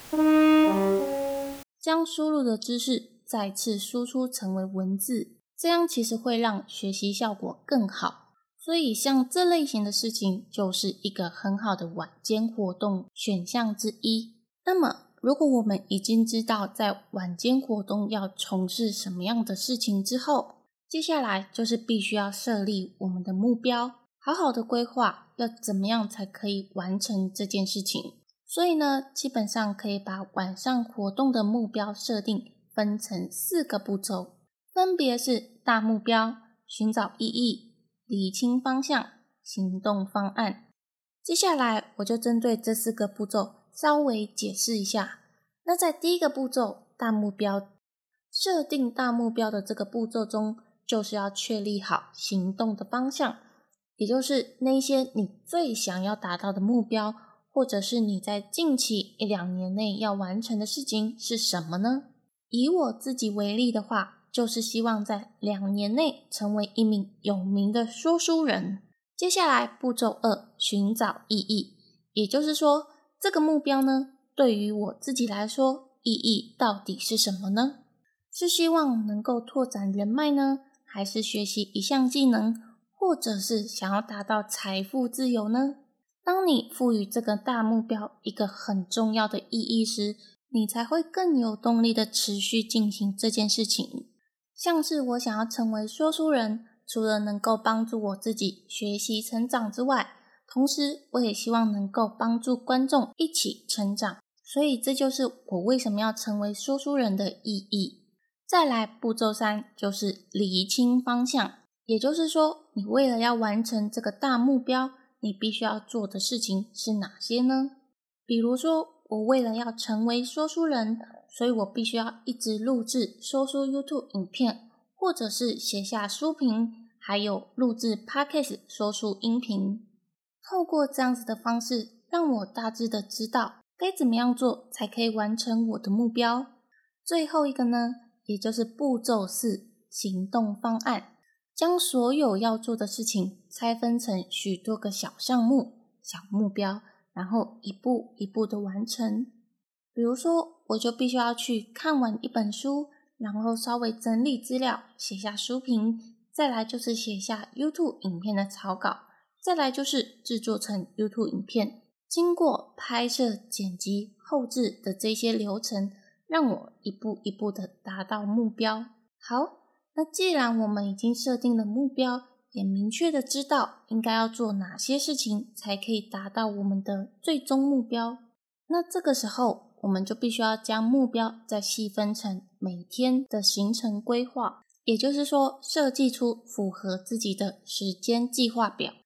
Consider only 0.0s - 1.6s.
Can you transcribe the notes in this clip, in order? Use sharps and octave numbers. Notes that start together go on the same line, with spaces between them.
D#4
G3
C#4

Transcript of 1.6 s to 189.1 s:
将输入的知识再次输出成为文字，这样其实会让学习效果更好。所以，像这类型的事情，就是一个很好的晚间活动选项之一。那么，如果我们已经知道在晚间活动要从事什么样的事情之后，接下来就是必须要设立我们的目标，好好的规划要怎么样才可以完成这件事情。所以呢，基本上可以把晚上活动的目标设定分成四个步骤，分别是大目标、寻找意义。理清方向，行动方案。接下来，我就针对这四个步骤稍微解释一下。那在第一个步骤，大目标设定大目标的这个步骤中，就是要确立好行动的方向，也就是那些你最想要达到的目标，或者是你在近期一两年内要完成的事情是什么呢？以我自己为例的话。就是希望在两年内成为一名有名的说书人。接下来步骤二，寻找意义，也就是说，这个目标呢，对于我自己来说，意义到底是什么呢？是希望能够拓展人脉呢，还是学习一项技能，或者是想要达到财富自由呢？当你赋予这个大目标一个很重要的意义时，你才会更有动力的持续进行这件事情。像是我想要成为说书人，除了能够帮助我自己学习成长之外，同时我也希望能够帮助观众一起成长。所以这就是我为什么要成为说书人的意义。再来步骤三就是理清方向，也就是说，你为了要完成这个大目标，你必须要做的事情是哪些呢？比如说，我为了要成为说书人。所以我必须要一直录制说书 YouTube 影片，或者是写下书评，还有录制 Podcast 说书音频。透过这样子的方式，让我大致的知道该怎么样做才可以完成我的目标。最后一个呢，也就是步骤四行动方案，将所有要做的事情拆分成许多个小项目、小目标，然后一步一步的完成。比如说，我就必须要去看完一本书，然后稍微整理资料，写下书评，再来就是写下 YouTube 影片的草稿，再来就是制作成 YouTube 影片。经过拍摄、剪辑、后置的这些流程，让我一步一步的达到目标。好，那既然我们已经设定了目标，也明确的知道应该要做哪些事情才可以达到我们的最终目标，那这个时候。我们就必须要将目标再细分成每天的行程规划，也就是说，设计出符合自己的时间计划表。